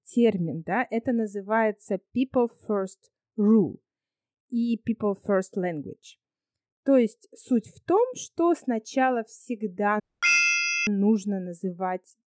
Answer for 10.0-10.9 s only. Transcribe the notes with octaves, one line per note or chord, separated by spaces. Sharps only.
F6 C7 D#7 E7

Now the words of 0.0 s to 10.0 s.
термин, да, это называется people first rule и people first language. То есть суть в том, что сначала всегда